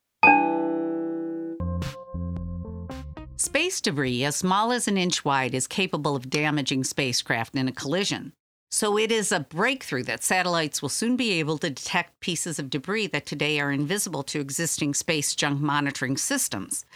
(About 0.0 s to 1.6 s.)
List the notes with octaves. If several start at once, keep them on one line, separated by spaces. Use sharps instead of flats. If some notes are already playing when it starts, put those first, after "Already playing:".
E3 G3 D4 A5